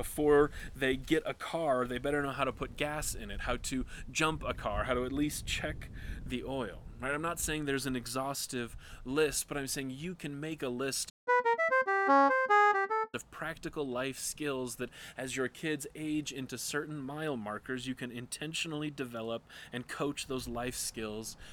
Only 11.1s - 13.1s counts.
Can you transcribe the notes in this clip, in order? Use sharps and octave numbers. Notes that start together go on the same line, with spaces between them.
B4
A#4
E5
C5
G4
C#4
C5
G#4
G4
A4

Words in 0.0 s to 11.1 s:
Before they get a car, they better know how to put gas in it, how to jump a car, how to at least check the oil. Right? I'm not saying there's an exhaustive list, but I'm saying you can make a list